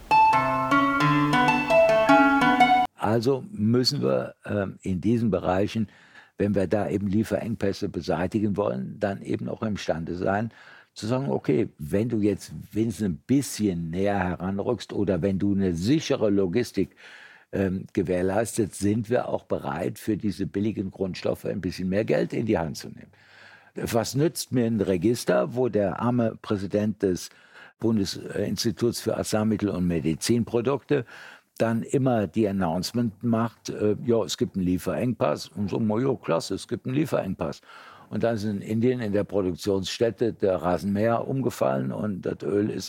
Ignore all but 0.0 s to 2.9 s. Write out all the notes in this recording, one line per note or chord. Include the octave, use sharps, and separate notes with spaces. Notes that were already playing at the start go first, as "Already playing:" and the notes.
A5
C3
C#4
D3
B3
A5
E5
A3
C#4
B3
F#5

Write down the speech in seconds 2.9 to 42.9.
Also müssen wir äh, in diesen Bereichen, wenn wir da eben Lieferengpässe beseitigen wollen, dann eben auch imstande sein, zu sagen, okay, wenn du jetzt wenigstens ein bisschen näher heranrückst oder wenn du eine sichere Logistik ähm, gewährleistet, sind wir auch bereit, für diese billigen Grundstoffe ein bisschen mehr Geld in die Hand zu nehmen. Was nützt mir ein Register, wo der arme Präsident des Bundesinstituts für Arzneimittel und Medizinprodukte dann immer die Announcement macht, äh, ja, es gibt einen Lieferengpass. Und so, ja, klasse, es gibt einen Lieferengpass. Und dann ist in Indien in der Produktionsstätte der Rasenmäher umgefallen und das Öl ist